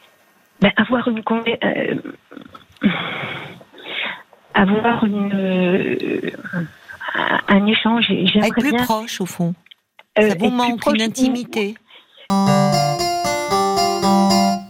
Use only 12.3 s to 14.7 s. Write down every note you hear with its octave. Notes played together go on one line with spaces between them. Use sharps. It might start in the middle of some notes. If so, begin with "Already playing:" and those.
Already playing: G3
D3
F4
F4
D4
G3
F4
G3
F4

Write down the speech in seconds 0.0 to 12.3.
Ben, Avoir une euh, avoir une euh, un échange. Être plus proche au fond. Ça euh, vous manque une intimité?